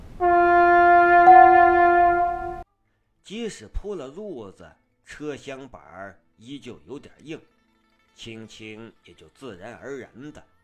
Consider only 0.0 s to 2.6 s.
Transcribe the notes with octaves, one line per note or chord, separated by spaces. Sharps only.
F4
F#5